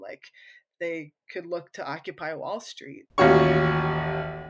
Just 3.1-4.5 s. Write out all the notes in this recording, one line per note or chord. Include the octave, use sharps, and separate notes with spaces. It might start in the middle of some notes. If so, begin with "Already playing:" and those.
A1 D#2 F4 F#4 C#5 C#6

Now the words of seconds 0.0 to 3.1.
Like they could look to occupy wall street.